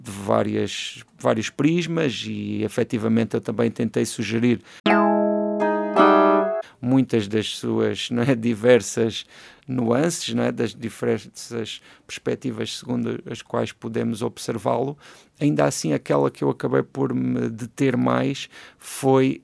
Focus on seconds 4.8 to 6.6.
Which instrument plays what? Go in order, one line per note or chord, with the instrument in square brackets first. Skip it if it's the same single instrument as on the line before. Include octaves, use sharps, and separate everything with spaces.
[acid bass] G#3 [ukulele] E4 A5
[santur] D#4 G#4
[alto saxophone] G3 [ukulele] D#4 A5 [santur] F#4 G#4 E5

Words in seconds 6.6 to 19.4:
muitas das suas não é, diversas nuances, não é, das diversas perspectivas segundo as quais podemos observá-lo. Ainda assim, aquela que eu acabei por me deter mais foi